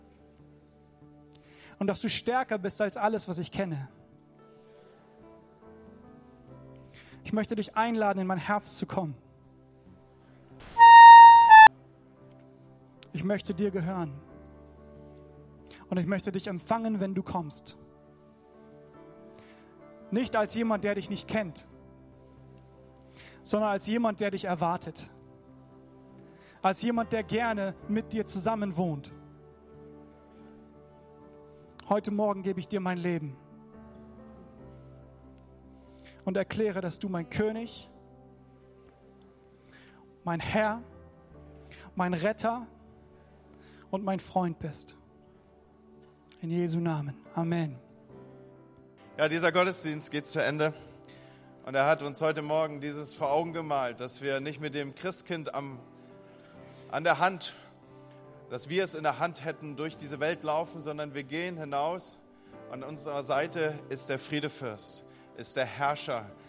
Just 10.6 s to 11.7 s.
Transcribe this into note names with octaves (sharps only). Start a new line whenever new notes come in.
A#5
A5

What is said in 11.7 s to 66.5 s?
Ich möchte dir gehören. Und ich möchte dich empfangen, wenn du kommst. Nicht als jemand, der dich nicht kennt, sondern als jemand, der dich erwartet. Als jemand, der gerne mit dir zusammen wohnt. Heute Morgen gebe ich dir mein Leben und erkläre, dass du mein König, mein Herr, mein Retter und mein Freund bist. In Jesu Namen. Amen. Ja, dieser Gottesdienst geht zu Ende. Und er hat uns heute Morgen dieses vor Augen gemalt, dass wir nicht mit dem Christkind am, an der Hand, dass wir es in der Hand hätten, durch diese Welt laufen, sondern wir gehen hinaus. An unserer Seite ist der Friedefürst, ist der Herrscher,